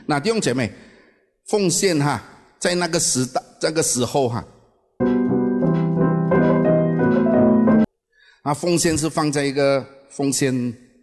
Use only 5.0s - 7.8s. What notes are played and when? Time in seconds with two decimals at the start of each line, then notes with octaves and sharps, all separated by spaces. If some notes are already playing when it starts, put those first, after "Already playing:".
Already playing: B2 G3 B3 C5
5.28 B2 G3 B3
5.62 E3 G3 C4 C5
5.96 E3 G3 C4 B4
6.31 E3 G3 B3 C5
6.40 D#5
6.49 C5
6.65 E3 G3 B3 D#5
6.99 A2 F#3 B3 B4
7.16 C5
7.26 E5
7.33 A2 F#3 B3 D#5
7.67 D#3 A3 C4 C5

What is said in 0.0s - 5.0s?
那弟兄姐妹，奉献哈，在那个时代、这个时候哈，